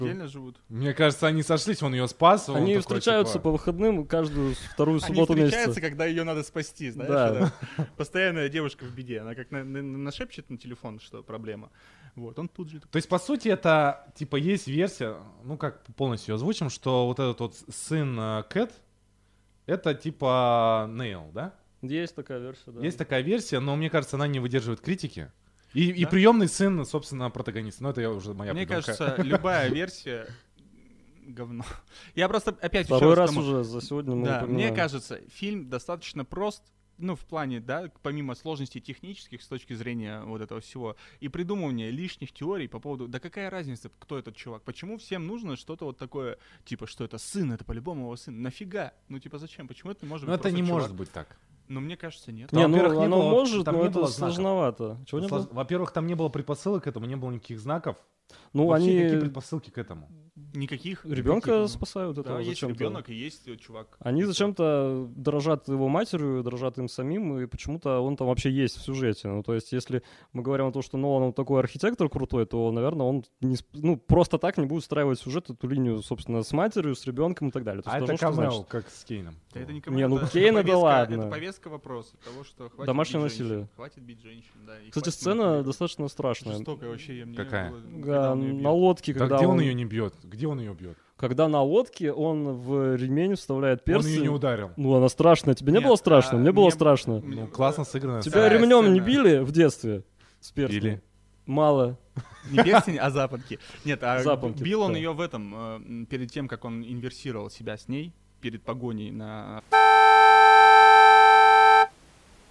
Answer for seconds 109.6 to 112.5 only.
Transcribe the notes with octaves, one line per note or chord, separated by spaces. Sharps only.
A4 G5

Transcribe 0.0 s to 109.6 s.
отдельно живут. Мне кажется, они сошлись, он ее спас. он Они такой, встречаются типа, по выходным каждую вторую Они субботу встречаются, месяца. когда ее надо спасти, знаешь? Да. Постоянная девушка в беде. Она как на- на- нашепчет на телефон, что проблема. Вот, он тут же... То есть, по сути, это, типа, есть версия, ну, как полностью озвучим, что вот этот вот сын э, Кэт, это, типа, Нейл, да? Есть такая версия, да. Есть такая версия, но мне кажется, она не выдерживает критики. И, и Да? приемный сын, собственно, протагонист. Но это я уже моя Мне придумка. кажется, любая версия говно. Я просто опять Второй раз тому- уже за сегодня мы Да, мне кажется, фильм достаточно прост, ну, в плане, да, помимо сложностей технических с точки зрения вот этого всего, и придумывания лишних теорий по поводу, да какая разница, кто этот чувак, почему всем нужно что-то вот такое, типа, что это сын, это по-любому его сын, нафига? Ну, типа, зачем, почему это не может Но быть это не чувак? может быть так. Ну, мне кажется, нет. Там, Не, ну во-первых, не оно было- может, там но не это было знаков. сложновато. Чего не было? Во-первых, там не было предпосылок к этому, не было никаких знаков. Ну, Вообще они никакие предпосылки к этому. Никаких. ребенка никаких, спасают от Да, этого есть ребенок и есть чувак. Они зачем-то дорожат его матерью, дорожат им самим, и почему-то он там вообще есть в сюжете. Ну, то есть, если мы говорим о том, что Нолан он такой архитектор крутой, то, наверное, он не, ну, просто так не будет устраивать сюжет, эту линию, собственно, с матерью, с ребенком и так далее. То А есть, это должно что камео, как с Кейном. Да это было. никому Не, ну, это Кейна, да повестка- ладно. Это повестка вопроса того, что хватит Домашнее бить женщин, насилие. Хватит бить женщин, да. и Кстати, сцена достаточно страшная. Жестокая вообще. я- мне Какая? было- Да, на бьет. лодке, Да когда где он он, ее не бьет? Где он ее бьет? когда на лодке он в ремень вставляет Он ее не ударил. Ну, она страшная. Тебе не Нет, было страшно? а, Мне было страшно. Ну, классно сыграно. Тебя ремнем не били в детстве с перстнем? Били. Мало. Не перстень, а запонки. Нет, а Запонки, бил он да. ее в этом, э, перед тем, как он инверсировал себя с ней, перед погоней на